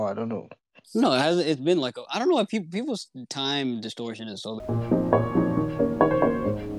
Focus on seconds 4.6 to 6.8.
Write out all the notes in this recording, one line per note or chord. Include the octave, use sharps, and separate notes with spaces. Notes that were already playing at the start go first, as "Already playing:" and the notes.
Already playing: D#5
A#2
F3 C4 D#4
A#2 C#5
F3 C4 D#4
D#3
A#3 C#4
D#3 C#5
C5
A#3 C#4 C#5
G#2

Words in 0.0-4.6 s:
I don't know. No, it hasn't. It's been like a, I don't know if people people's time distortion is so.